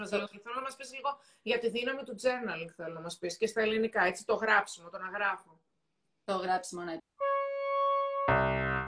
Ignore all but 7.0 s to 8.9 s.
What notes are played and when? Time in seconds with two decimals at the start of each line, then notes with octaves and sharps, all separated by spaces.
7.20 C#5 C#6
8.28 C2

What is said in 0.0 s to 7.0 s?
μας, θέλω να μας πεις λίγο για τη δύναμη του journaling, θέλω να μας πεις, και στα ελληνικά, έτσι, το γράψιμο, το να γράφω. Το γράψιμο, ναι.